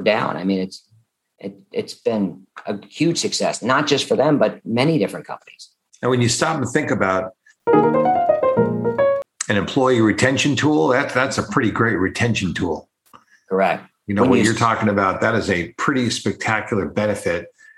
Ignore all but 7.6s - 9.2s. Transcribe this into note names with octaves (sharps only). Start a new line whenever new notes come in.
A#4
D#3 A#3 G#4
A#4
C5
F#5
F5
D#5
C5
A#2 F3 G#3 A#4
A#4
C#5